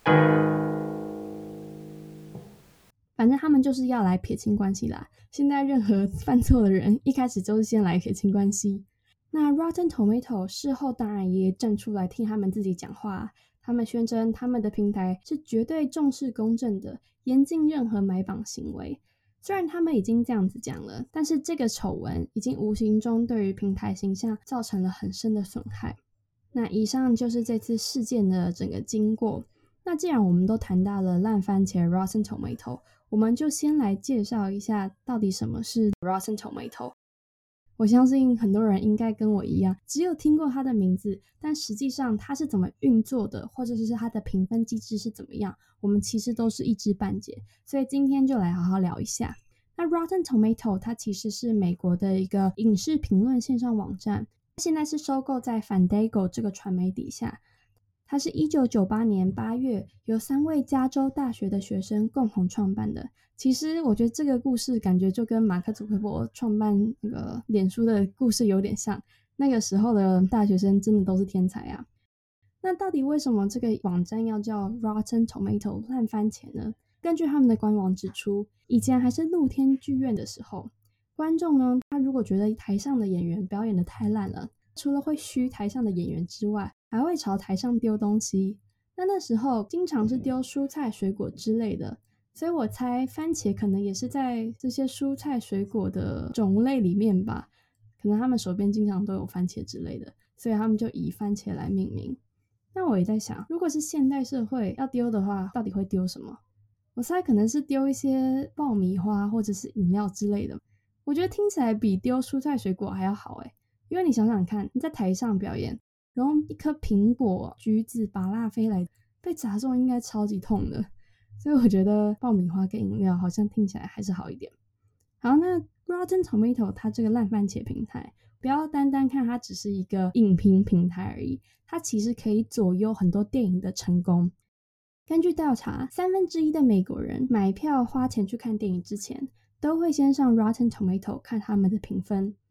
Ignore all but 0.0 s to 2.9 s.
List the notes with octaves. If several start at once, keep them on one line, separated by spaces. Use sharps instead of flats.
G#1 D#3 B4 G#5